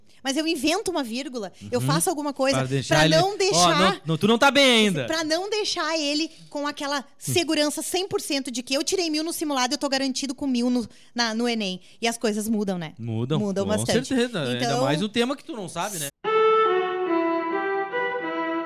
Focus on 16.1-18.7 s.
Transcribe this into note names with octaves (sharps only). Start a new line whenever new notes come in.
A4
F#4
E4
G4
B4
E4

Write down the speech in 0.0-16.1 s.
mas eu invento uma vírgula, uhum. eu faço alguma coisa para não deixar. Oh, não, não, tu não tá bem ainda. Para não deixar ele com aquela segurança 100% de que eu tirei mil no simulado, eu tô garantido com mil no, na, no Enem. E as coisas mudam, né? Mudam. Mudam com bastante. certeza. Então, Ainda mais um tema que tu não sabe, né?